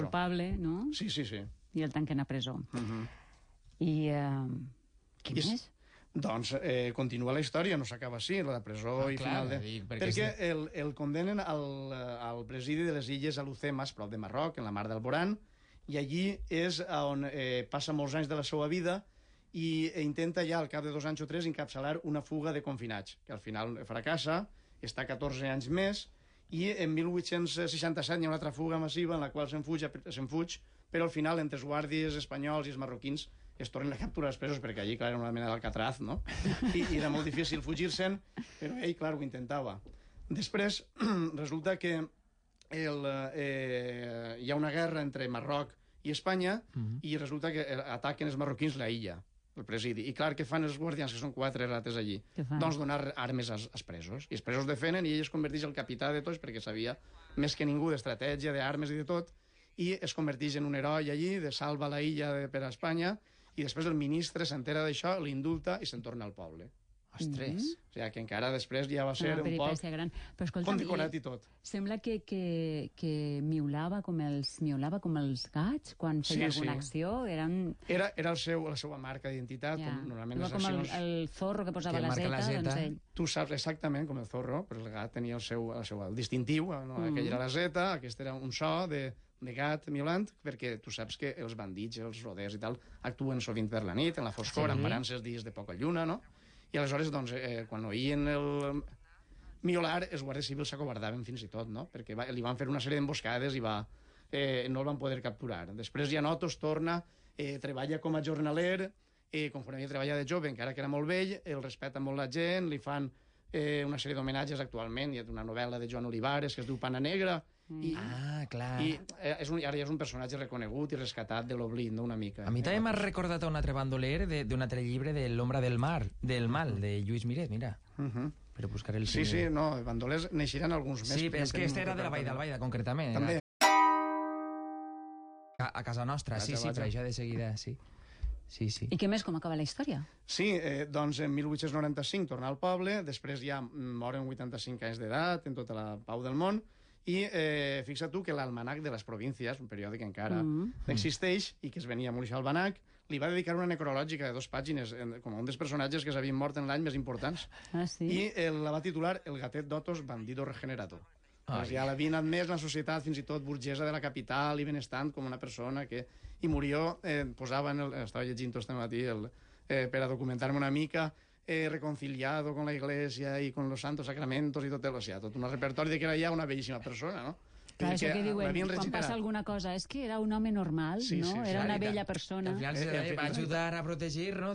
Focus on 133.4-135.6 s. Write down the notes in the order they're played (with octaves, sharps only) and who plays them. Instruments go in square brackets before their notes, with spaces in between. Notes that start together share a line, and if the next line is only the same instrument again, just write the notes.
[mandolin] D#4 G4 B5